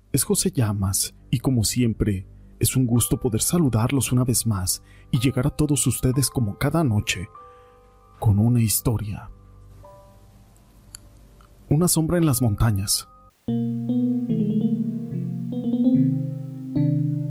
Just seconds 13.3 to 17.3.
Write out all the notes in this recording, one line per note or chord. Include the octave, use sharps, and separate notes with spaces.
B2 A#3
B3
C3 E3 A3
G#3
A3
A#3
C3 F3
B3
A#3
B3
C4
C3 D#3
C3 D#3 D4